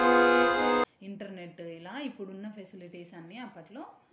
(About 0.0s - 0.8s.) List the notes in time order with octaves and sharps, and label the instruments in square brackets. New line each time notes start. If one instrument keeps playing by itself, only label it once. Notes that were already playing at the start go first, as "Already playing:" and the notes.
Already playing: [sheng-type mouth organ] B3 F4 G#4 C5
B3 D#4 G#4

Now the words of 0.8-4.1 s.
ఇంటర్నెట్ ఇలా ఇప్పుడున్న ఫెసిలిటీస్ అన్నీ అప్పట్లో